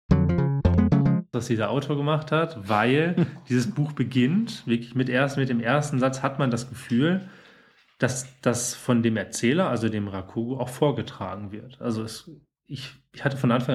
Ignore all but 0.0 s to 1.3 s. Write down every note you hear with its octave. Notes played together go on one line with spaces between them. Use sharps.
F2 D3 F#3
F3
C#3
F2 F3
G#3 B3
C#3 F#3 A3
F3 G#3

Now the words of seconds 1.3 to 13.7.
was dieser Autor gemacht hat? Weil dieses Buch beginnt, wirklich mit erst, mit dem ersten Satz hat man das Gefühl, dass das von dem Erzähler, also dem Rakugo, auch vorgetragen wird. Also es ich, ich hatte von Anfang